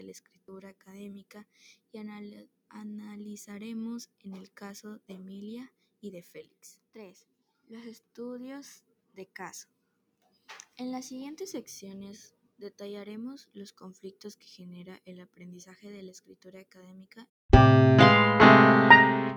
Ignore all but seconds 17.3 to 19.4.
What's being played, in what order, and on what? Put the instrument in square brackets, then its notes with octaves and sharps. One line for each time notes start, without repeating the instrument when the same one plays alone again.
[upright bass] A2 [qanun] C3 [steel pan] G4
[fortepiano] G#3 [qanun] B4 F5 C6
[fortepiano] C3 G#3 A3
[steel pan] A#5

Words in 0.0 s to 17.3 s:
la escritura académica y analizaremos en el caso de Emilia y de Félix. 3. Los estudios de caso. En las siguientes secciones detallaremos los conflictos que genera el aprendizaje de la escritura académica